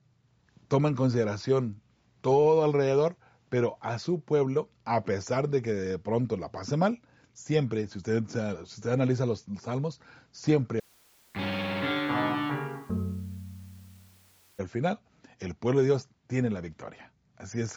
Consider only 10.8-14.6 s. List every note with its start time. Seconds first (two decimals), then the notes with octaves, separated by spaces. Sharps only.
11.36 G2 C#4
11.83 D3 C#4 G4
12.08 G#2 B2 A#3
12.49 C#3 A#3 G4
12.90 F#2 F#3 A3